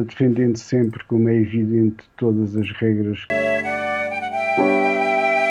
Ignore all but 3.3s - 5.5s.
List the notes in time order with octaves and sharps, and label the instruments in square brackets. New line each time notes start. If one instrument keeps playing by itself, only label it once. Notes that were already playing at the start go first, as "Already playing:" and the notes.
Already playing: [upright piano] G2 D3 A3 G4 [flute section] C#5 E5
[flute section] D5 F#5
G5
F#5
E5 G5
[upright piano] G3 B3 D4 G4 C#5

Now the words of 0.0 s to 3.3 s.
defendendo sempre, como é evidente, todas as regras